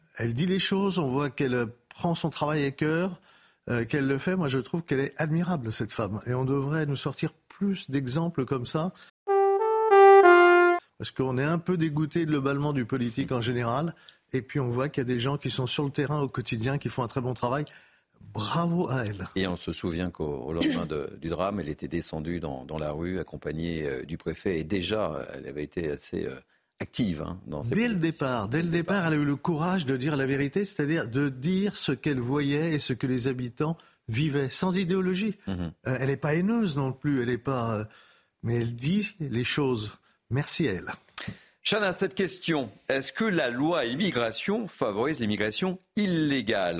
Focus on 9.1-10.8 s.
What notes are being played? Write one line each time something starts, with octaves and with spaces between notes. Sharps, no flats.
G4
A4
G4
F4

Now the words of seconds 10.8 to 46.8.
parce qu'on est un peu dégoûté de globalement du politique en général. Et puis on voit qu'il y a des gens qui sont sur le terrain au quotidien, qui font un très bon travail. Bravo à elle. Et on se souvient qu'au lendemain du drame, elle était descendue dans, la rue accompagnée euh, du préfet et déjà, elle avait été assez euh, active hein, dans Dès le départ, dès le départ, elle a eu le courage de dire la vérité, c'est-à-dire de dire ce qu'elle voyait et ce que les habitants vivaient, sans idéologie. Mhm. Euh, elle n'est pas haineuse non plus, elle n'est pas, mais elle dit les choses. Merci à elle. Chana, cette question, est-ce que la loi immigration favorise l'immigration illégale?